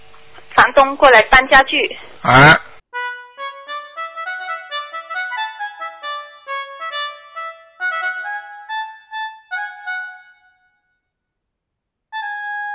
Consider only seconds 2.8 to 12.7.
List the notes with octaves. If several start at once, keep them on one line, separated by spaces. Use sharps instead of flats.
B4
C#5
D5
E5
E5
F#5
F#5
E5
D5
E5
E5
F#5
B5
A5
G#5
E5
D5
C#5
E5
D5
E5
F#5
E5
F#5
G#5
A5
A5
F#5
G#5
F#5
A5
G#5